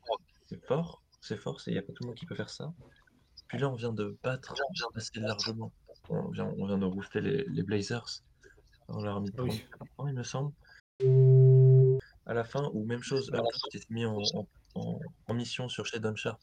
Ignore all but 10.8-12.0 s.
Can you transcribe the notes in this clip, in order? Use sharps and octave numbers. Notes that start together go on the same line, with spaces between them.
C3